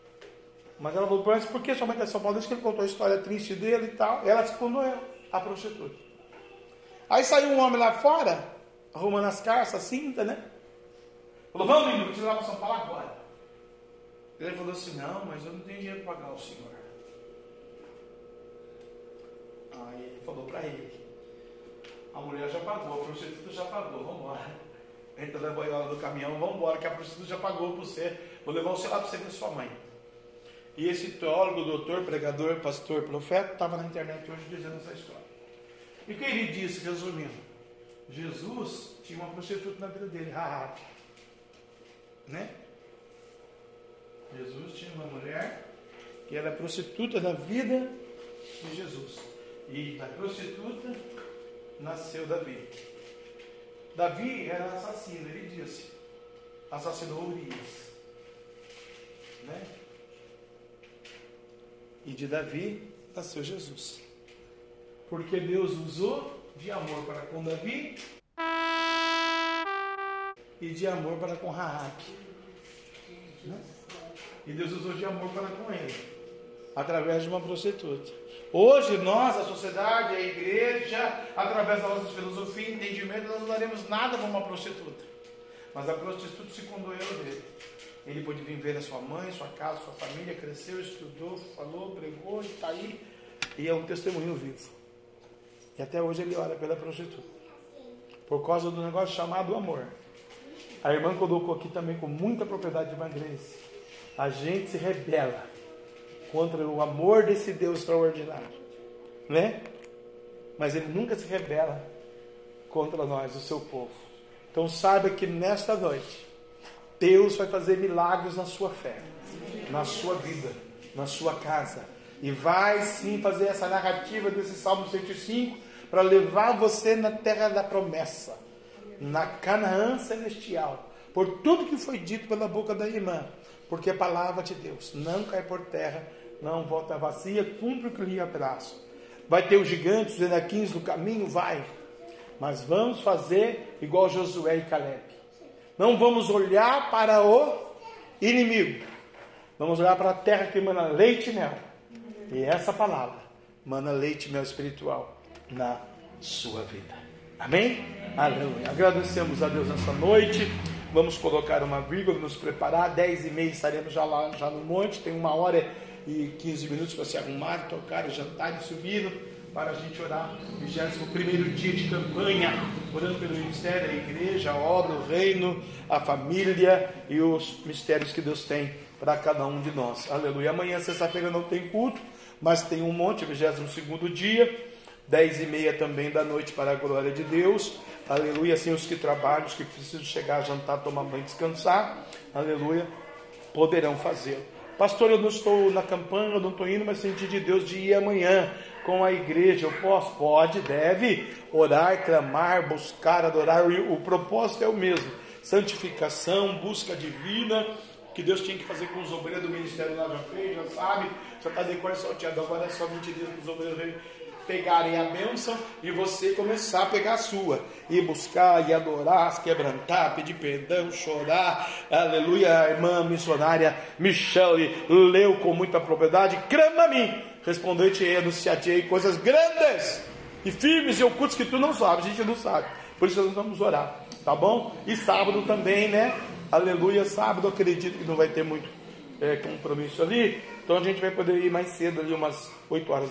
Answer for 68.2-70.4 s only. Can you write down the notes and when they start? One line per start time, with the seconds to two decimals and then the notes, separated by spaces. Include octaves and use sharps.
68.40 E4
69.65 G4
69.97 G4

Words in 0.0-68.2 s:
Mas ela falou, mas por que sua mãe está em São Paulo? Diz que ele contou a história triste dele e tal. Ela respondeu a prostituta. Aí saiu um homem lá fora, arrumando as carças, a cinta, né? Falou, vamos menino, te levar São Paulo agora. Ele falou assim, não, mas eu não tenho dinheiro para pagar o senhor. Aí ele falou para ele, a mulher já pagou, a prostituta já pagou, vamos embora. Entra na boiola do caminhão, vamos embora, que a prostituta já pagou para você. Vou levar o lá para você com sua mãe. E esse teólogo, doutor, pregador, pastor, profeta, estava na internet hoje dizendo essa história. E o que ele disse, resumindo? Jesus tinha uma prostituta na vida dele, Rahab. Né? Jesus tinha uma mulher que era prostituta na vida de Jesus. E da prostituta nasceu Davi. Davi era assassino, ele disse. Assassinou Urias. Né? E de Davi nasceu Jesus. Porque Deus usou de amor para com Davi